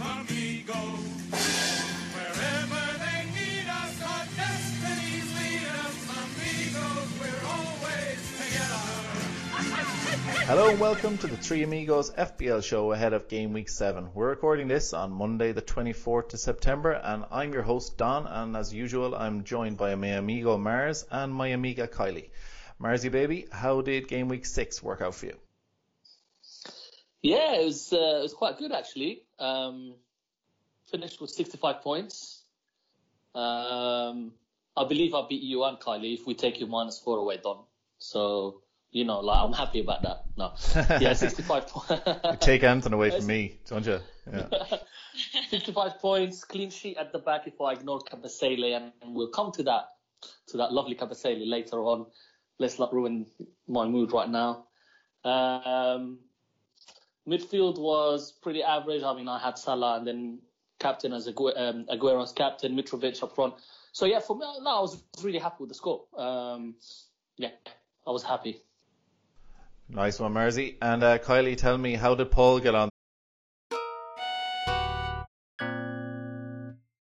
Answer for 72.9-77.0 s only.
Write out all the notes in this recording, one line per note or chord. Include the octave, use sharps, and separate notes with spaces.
A#4 E5 D#6
F#5
D1 F#4 G4 B4
A#2 C4 D5 F#6 G#6